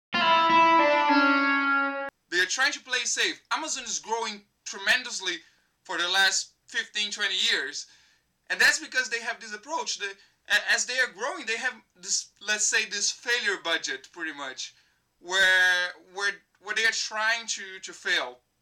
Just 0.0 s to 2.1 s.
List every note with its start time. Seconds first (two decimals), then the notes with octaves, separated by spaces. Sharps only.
0.15 F4
0.21 E4
0.50 E4
0.80 D4
1.09 C#4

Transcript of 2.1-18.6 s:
They are trying to play safe. Amazon is growing tremendously for the last 15, 20 years, and that's because they have this approach. That as they are growing, they have this, let's say, this failure budget, pretty much, where where where they are trying to to fail.